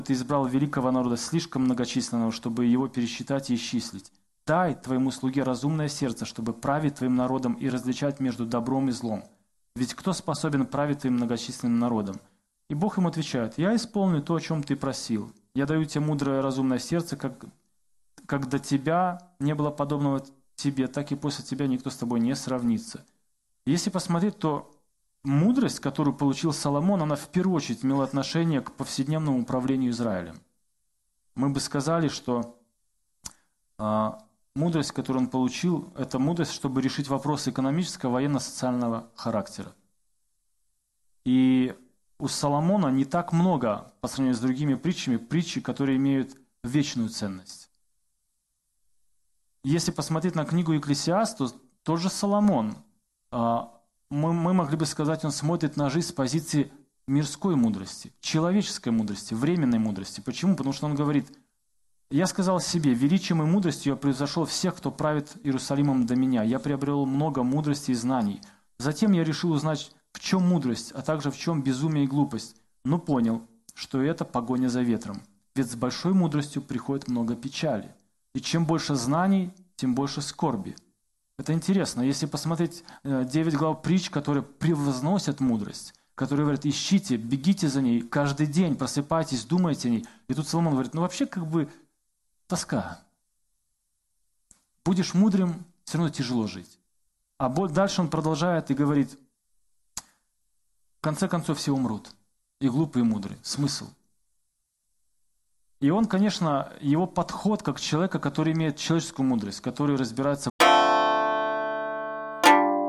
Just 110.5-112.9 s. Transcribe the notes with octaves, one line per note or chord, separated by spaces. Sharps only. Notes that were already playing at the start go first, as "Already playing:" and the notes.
D3 F3 A3 C4
G3 D4 F4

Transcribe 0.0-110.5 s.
ты избрал великого народа, слишком многочисленного, чтобы его пересчитать и исчислить. Дай твоему слуге разумное сердце, чтобы править твоим народом и различать между добром и злом. Ведь кто способен править твоим многочисленным народом? И Бог ему отвечает, я исполню то, о чем ты просил. Я даю тебе мудрое разумное сердце, как, как до тебя не было подобного тебе, так и после тебя никто с тобой не сравнится. Если посмотреть, то мудрость, которую получил Соломон, она в первую очередь имела отношение к повседневному управлению Израилем. Мы бы сказали, что а, мудрость, которую он получил, это мудрость, чтобы решить вопросы экономического, военно-социального характера. И у Соломона не так много, по сравнению с другими притчами, притчи, которые имеют вечную ценность. Если посмотреть на книгу Екклесиаст, то тот же Соломон, а, мы, мы могли бы сказать, он смотрит на жизнь с позиции мирской мудрости, человеческой мудрости, временной мудрости. Почему? Потому что он говорит, «Я сказал себе, величием и мудростью я превзошел всех, кто правит Иерусалимом до меня. Я приобрел много мудрости и знаний. Затем я решил узнать в чем мудрость, а также в чем безумие и глупость, но понял, что это погоня за ветром. Ведь с большой мудростью приходит много печали. И чем больше знаний, тем больше скорби. Это интересно. Если посмотреть 9 э, глав притч, которые превозносят мудрость, которые говорят, ищите, бегите за ней, каждый день просыпайтесь, думайте о ней. И тут Соломон говорит, ну вообще как бы тоска. Будешь мудрым, все равно тяжело жить. А дальше он продолжает и говорит, в конце концов все умрут. И глупые, и мудрые. Смысл. И он, конечно, его подход как человека, который имеет человеческую мудрость, который разбирается